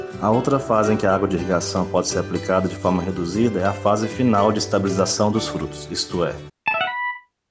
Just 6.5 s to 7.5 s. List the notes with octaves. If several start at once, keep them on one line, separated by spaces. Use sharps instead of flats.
A5
E5
F#5
B5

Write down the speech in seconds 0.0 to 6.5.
A outra fase em que a água de irrigação pode ser aplicada de forma reduzida é a fase final de estabilização dos frutos, isto é,